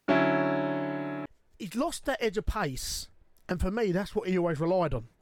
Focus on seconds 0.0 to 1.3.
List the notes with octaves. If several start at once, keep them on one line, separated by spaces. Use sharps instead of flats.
D3 F#3 C#4 E4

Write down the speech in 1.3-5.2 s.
he's lost that edge of pace, and for me, that's what he always relied on.